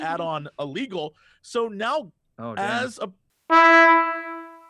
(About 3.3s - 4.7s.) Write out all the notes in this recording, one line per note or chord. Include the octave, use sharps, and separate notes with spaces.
E4